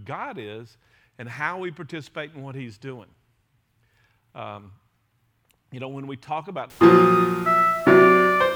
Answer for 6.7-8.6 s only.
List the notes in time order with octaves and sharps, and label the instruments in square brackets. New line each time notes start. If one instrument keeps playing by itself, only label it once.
[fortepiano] A#2 F3 F#3 [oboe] D#6
[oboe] E5
[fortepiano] C3 F#3 [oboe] D5
[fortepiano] C5